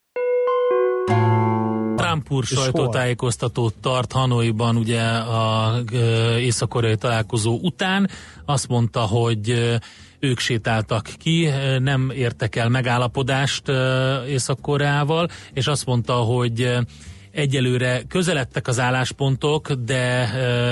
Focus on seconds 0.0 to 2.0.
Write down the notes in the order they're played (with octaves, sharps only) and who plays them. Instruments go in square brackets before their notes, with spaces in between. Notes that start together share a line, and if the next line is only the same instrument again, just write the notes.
[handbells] B4
B4 C6
F#4
[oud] A2 F4